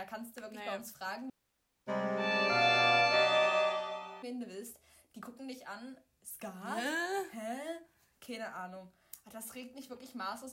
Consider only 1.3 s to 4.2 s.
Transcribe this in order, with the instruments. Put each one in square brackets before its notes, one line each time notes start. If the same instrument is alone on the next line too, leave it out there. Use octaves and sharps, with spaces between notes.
[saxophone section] C3 G3 G#3
[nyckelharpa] D5 A5
[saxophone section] B2 F5
F#3 G4 D#5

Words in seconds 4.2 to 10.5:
wen du willst. Die gucken dich an. Skat? Hä? Hä? Keine Ahnung. Aber das regt mich wirklich maßlos